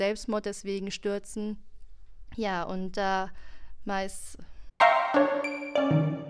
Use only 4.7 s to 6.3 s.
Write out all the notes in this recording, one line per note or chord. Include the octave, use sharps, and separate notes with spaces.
E5 F5 G5 A#5 C6 C#6
D4 C#5
D7
C#4 D5
D#3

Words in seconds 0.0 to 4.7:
Selbstmord deswegen stürzen. Ja, und da meist